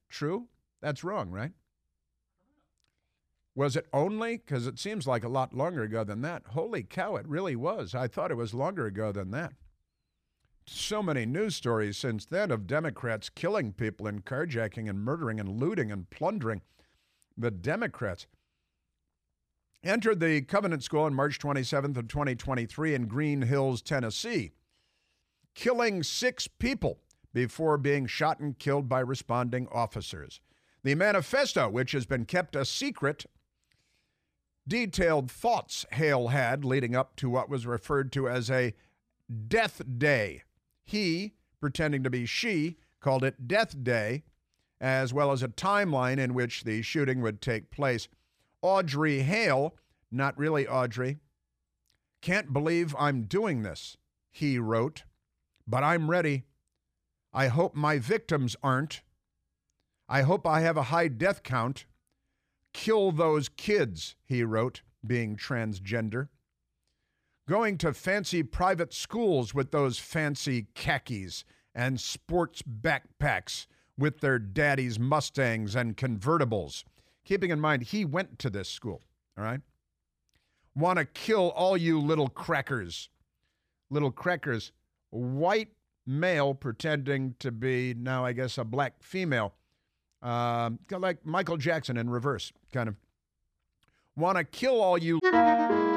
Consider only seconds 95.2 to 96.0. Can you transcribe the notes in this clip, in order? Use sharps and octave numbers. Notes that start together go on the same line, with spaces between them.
F#4
A#3 E4
D#4
D#4
G#3 E4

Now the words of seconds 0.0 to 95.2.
true? That's wrong, right? Was it only? Because it seems like a lot longer ago than that. Holy cow, it really was. I thought it was longer ago than that. So many news stories since then of Democrats killing people and carjacking and murdering and looting and plundering. The Democrats. entered the Covenant School on March 27th of 2023 in Green Hills, Tennessee, killing six people before being shot and killed by responding officers. The manifesto, which has been kept a secret, detailed thoughts Hale had leading up to what was referred to as a death day. He, pretending to be she, called it Death Day, as well as a timeline in which the shooting would take place. Audrey Hale, not really Audrey, can't believe I'm doing this, he wrote, but I'm ready. I hope my victims aren't. I hope I have a high death count. Kill those kids, he wrote, being transgender. Going to fancy private schools with those fancy khakis and sports backpacks with their daddy's Mustangs and convertibles. Keeping in mind, he went to this school, all right? Want to kill all you little crackers. Little crackers. White male pretending to be, now I guess, a black female um, like Michael Jackson in reverse, kind of. Want to kill all you